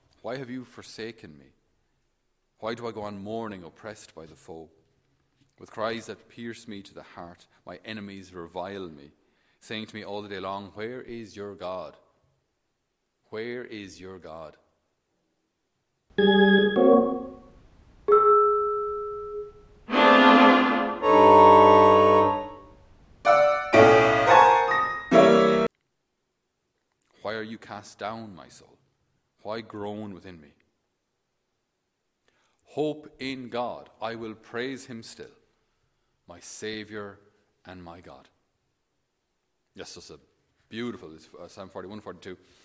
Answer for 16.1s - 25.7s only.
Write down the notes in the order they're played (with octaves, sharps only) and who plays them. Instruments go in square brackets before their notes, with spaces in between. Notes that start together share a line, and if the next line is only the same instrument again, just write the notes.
[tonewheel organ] G3 G#4 G#6
A#3 C4 F#4 C#5
[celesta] G#4 E6
[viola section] A3 B3 C4 D4 F4 G#4
[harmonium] G2 D#4 A4 B4 C#5 A#5
[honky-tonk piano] D5 F#5 E6
B1 A2 A3 C#4 D7
A#4 C5 F#5 G#5 A5 C#6
D#6 A#6
E3 G3 A#3 C#5 E5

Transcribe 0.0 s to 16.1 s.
why have you forsaken me? Why do I go on mourning, oppressed by the foe? With cries that pierce me to the heart, my enemies revile me, saying to me all the day long, Where is your God? Where is your God?